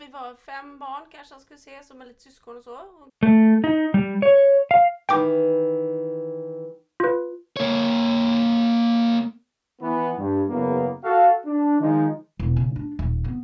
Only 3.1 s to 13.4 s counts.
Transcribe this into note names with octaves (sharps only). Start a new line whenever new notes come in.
A3
D#4
G3
C#5
F5
D#3 E3 G5 D6
F4 B4
A#3 C#5
E3 B3
G2
F#1 E2 A#3 B3
F#4 A4 F5
D4
D#3 F3 G#3 D#4
E1
C#3
D4
D#1
B3 C4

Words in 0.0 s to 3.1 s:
Vi var fem barn kanske som skulle ses och är lite syskon och så och